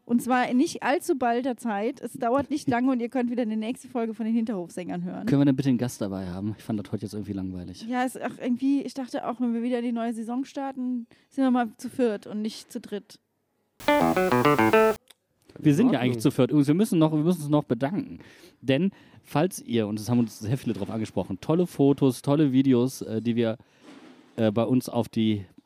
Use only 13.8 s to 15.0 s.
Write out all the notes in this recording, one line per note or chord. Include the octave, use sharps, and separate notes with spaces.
D4
E2
F#3
B2
D3
A2
A3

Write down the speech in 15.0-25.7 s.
Wir sind ja eigentlich zu viert. Übrigens, wir müssen, noch, wir müssen uns noch bedanken. Denn falls ihr, und das haben uns sehr viele drauf angesprochen, tolle Fotos, tolle Videos, äh, die wir äh, bei uns auf die